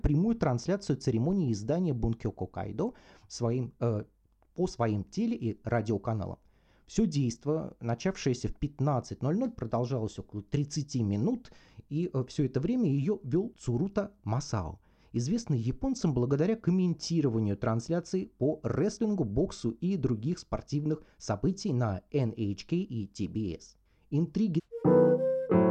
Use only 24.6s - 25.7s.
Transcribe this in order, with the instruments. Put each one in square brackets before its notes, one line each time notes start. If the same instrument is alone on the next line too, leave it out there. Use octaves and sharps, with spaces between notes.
[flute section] A#4
[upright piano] D#3 F#3 B3 E4 A4 [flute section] B4
[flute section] C5
[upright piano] A2 F#3 A3 [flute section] C5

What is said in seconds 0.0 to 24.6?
прямую трансляцию церемонии издания Бункё Кокайдо своим, э, по своим теле- и радиоканалам. Все действо, начавшееся в 15.00, продолжалось около 30 минут, и э, все это время ее вел Цурута Масао известный японцам благодаря комментированию трансляций по рестлингу, боксу и других спортивных событий на NHK и TBS. Интриги